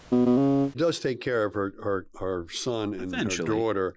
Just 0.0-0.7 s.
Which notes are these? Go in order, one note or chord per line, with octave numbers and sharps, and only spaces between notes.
B2
B2
C#3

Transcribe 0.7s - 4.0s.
does take care of her her her son and Eventually. her daughter.